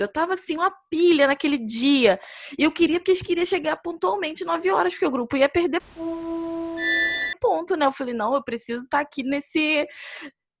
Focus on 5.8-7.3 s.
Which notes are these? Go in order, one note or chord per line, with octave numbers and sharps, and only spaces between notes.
E4
A6 B6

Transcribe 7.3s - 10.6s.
ponto, né? Eu falei, não, eu preciso estar tá aqui nesse.